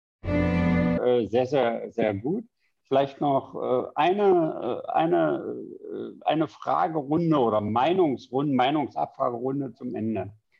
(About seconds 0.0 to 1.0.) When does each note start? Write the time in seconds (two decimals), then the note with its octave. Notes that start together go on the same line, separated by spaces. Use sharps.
0.24 E1 F2 B3 D4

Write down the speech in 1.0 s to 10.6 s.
sehr, sehr, sehr gut. Vielleicht noch eine, eine, eine Fragerunde oder Meinungsrunde, Meinungsabfragerunde zum Ende.